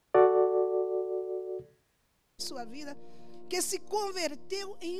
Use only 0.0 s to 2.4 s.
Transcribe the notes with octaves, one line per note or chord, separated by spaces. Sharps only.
F#4 A4 D5